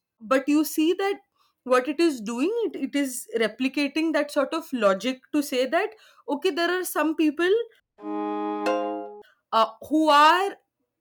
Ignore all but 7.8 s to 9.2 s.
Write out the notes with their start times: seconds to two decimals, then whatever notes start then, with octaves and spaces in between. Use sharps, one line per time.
8.03 G#3 D#4
8.66 C5 F5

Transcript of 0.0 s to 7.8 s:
but you see that what it is doing it, it is replicating that sort of logic to say that okay there are some people